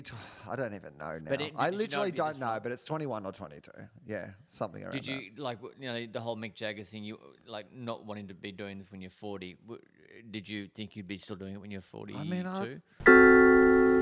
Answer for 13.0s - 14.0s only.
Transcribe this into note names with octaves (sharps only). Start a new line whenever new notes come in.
C4 F#4 A4 F6 A6 B6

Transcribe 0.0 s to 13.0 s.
Tw- I don't even know now. But it- I did you know literally it'd be don't this know, long? but it's twenty one or twenty two. Yeah, something around. Did that. you like you know the whole Mick Jagger thing? You like not wanting to be doing this when you're forty. Did you think you'd be still doing it when you're forty? I mean, I,